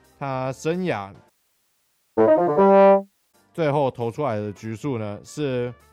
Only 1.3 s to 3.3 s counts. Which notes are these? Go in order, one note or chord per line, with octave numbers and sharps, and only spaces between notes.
A2
D#4
F3
D3
G3